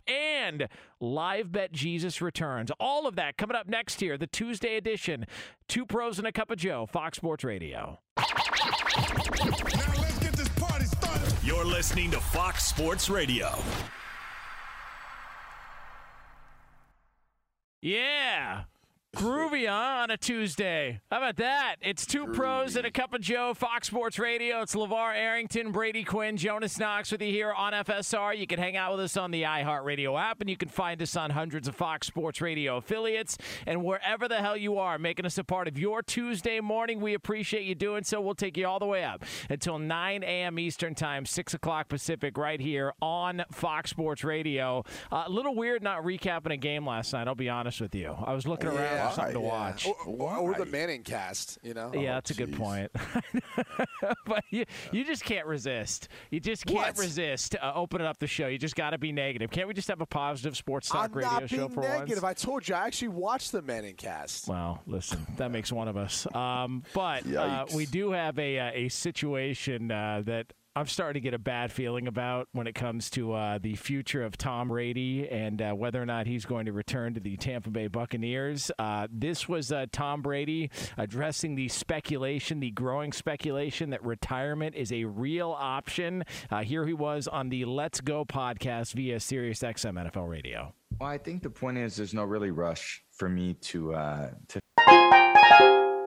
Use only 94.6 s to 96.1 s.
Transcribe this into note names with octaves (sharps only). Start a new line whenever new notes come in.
A#5
F4 C5 G#5 C6
G5 A#5
G#5
A#5
F5 G#5
G4 C5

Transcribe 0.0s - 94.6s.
And live bet Jesus returns. All of that coming up next here, the Tuesday edition. Two pros and a cup of Joe, Fox Sports Radio. Now let's get this party started. You're listening to Fox Sports Radio. Yeah. Groovy huh, on a Tuesday. How about that? It's two pros and a cup of Joe, Fox Sports Radio. It's LeVar Arrington, Brady Quinn, Jonas Knox with you here on FSR. You can hang out with us on the iHeartRadio app, and you can find us on hundreds of Fox Sports Radio affiliates. And wherever the hell you are, making us a part of your Tuesday morning, we appreciate you doing so. We'll take you all the way up until 9 a.m. Eastern Time, 6 o'clock Pacific, right here on Fox Sports Radio. Uh, a little weird not recapping a game last night, I'll be honest with you. I was looking around for something to yeah. watch. Or, or, or the Manning cast, you know? Yeah, that's a good point. but you, you just can't resist. You just can't What? resist uh, opening up the show. You just got to be negative. Can't we just have a positive sports talk I'm radio not show being for negative. once? I told you, I actually watched the Manning cast. Well, listen, that makes one of us. Um, but uh, we do have a uh, a situation uh, that I'm starting to get a bad feeling about when it comes to uh, the future of Tom Brady and uh, whether or not he's going to return to the Tampa Bay Buccaneers. Uh, this was uh, Tom Brady addressing the speculation, the growing speculation that retirement is a real option. Uh, here he was on the Let's Go podcast via SiriusXM NFL Radio. Well, I think the point is there's no really rush for me to uh, to